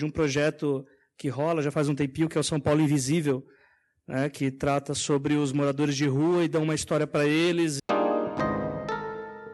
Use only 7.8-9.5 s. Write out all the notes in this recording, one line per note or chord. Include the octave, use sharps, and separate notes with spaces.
G3 A#3 D4 D#4 F4 G#4
G#1 C#2 E3 C5 D#5
A4 A#4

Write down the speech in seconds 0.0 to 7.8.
um projeto que rola já faz um tempinho, que é o São Paulo Invisível, né, que trata sobre os moradores de rua e dão uma história para eles